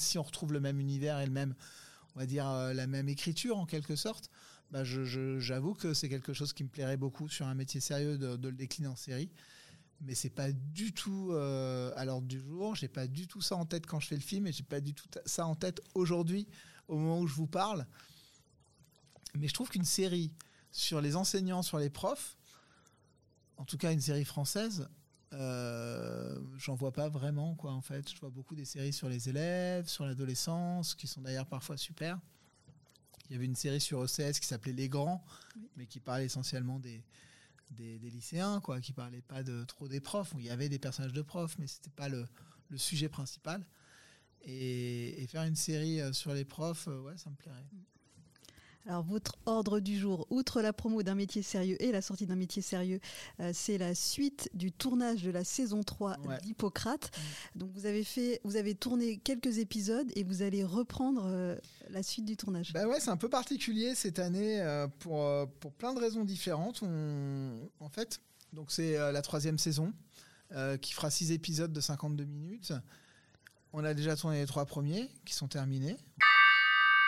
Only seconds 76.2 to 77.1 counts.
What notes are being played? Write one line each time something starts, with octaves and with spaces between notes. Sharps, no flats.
D6 D#6 G6 A6 B6 C#7